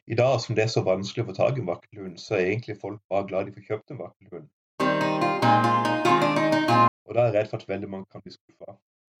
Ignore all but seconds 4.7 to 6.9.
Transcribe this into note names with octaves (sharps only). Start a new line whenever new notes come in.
D#3 G3 C4
D#4
F4
A#2 G#3 C4 D#4
F4
D#4
D#3 G#3 C4 F4
D4
D#4
D#4
A#2 G#3 C4 F4